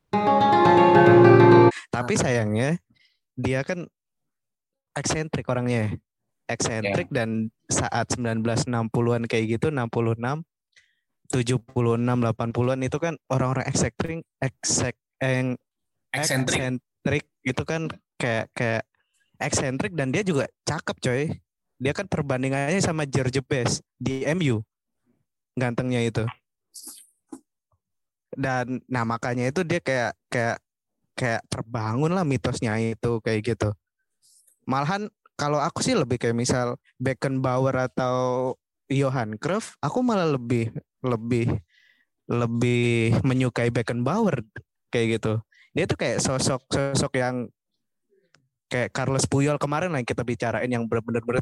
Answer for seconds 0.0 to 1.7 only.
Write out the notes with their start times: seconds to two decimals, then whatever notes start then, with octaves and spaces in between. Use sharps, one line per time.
0.13 G#3
0.27 C#4
0.41 C#4
0.52 F4
0.65 F3
0.77 C#5
0.95 C#3
1.06 A#2
1.24 G4
1.40 F3
1.51 A#3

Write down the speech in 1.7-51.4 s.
Tapi sayangnya dia kan eksentrik orangnya. Eksentrik dan saat 1960-an kayak gitu 66 76 80-an itu kan orang-orang eksentrik eksek Eksentrik. eksentrik itu kan kayak kayak eksentrik dan dia juga cakep coy. Dia kan perbandingannya sama George Best di MU. Gantengnya itu. Dan nah makanya itu dia kayak kayak kayak terbangun lah mitosnya itu kayak gitu. Malahan kalau aku sih lebih kayak misal Beckenbauer atau Johan Cruyff, aku malah lebih lebih lebih menyukai Beckenbauer kayak gitu. Dia tuh kayak sosok sosok yang kayak Carlos Puyol kemarin lah yang kita bicarain yang bener-bener